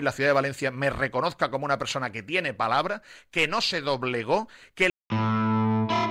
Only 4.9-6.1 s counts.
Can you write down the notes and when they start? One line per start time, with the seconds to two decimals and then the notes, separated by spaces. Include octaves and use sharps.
5.12 A2
5.90 E4 F5